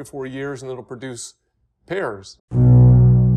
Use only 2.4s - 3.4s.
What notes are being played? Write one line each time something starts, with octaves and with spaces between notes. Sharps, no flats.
B1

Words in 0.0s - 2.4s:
or four years and it'll produce pears.